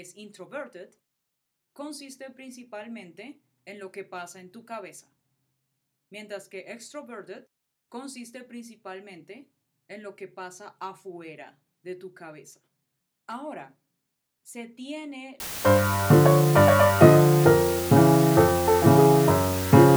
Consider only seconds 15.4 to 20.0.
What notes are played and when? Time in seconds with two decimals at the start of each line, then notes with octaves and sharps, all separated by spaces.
15.65 G2 C5
16.10 D3 F3
16.26 C#5
16.55 G2 D5
16.68 C#5
16.79 D5
17.01 D3 F3 D#5
17.45 F2 A#4
17.91 C#3 E3
18.36 F2 A4
18.67 A4
18.82 C#3 E3
18.98 G#4
19.28 F#2
19.73 C#3 F3